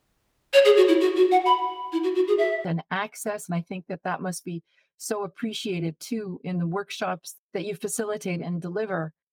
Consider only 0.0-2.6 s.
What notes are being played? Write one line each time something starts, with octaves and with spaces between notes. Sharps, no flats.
C#5
G#4
F#4
E4
F#4
F#4
F#5
B5
E4
F#4
F#4
G#4
E5